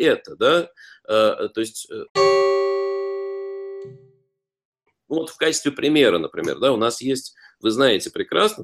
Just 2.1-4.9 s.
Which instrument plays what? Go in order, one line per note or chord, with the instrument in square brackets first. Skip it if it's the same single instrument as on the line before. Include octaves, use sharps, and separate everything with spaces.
[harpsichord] G4 C#5